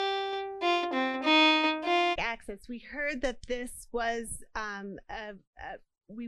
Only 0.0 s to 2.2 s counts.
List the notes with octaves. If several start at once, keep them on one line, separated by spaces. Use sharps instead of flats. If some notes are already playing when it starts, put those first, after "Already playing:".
Already playing: G4
F4
C4
D#4
F4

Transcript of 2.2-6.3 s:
access. We heard that this was um, a, a, we